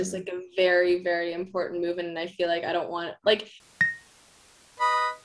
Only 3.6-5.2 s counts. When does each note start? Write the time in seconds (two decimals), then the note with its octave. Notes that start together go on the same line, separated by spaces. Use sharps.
3.81 A#6
4.80 B4 D#5 B5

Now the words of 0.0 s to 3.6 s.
just like a very, very important movement, and I feel like I don't want like